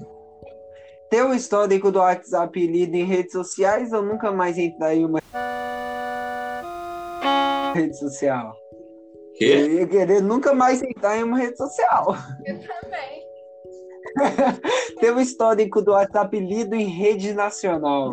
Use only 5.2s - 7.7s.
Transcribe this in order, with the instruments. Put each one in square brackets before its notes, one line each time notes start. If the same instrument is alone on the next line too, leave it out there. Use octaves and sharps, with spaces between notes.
[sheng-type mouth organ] B3 D5 F#5
F4 D#6
[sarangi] C#4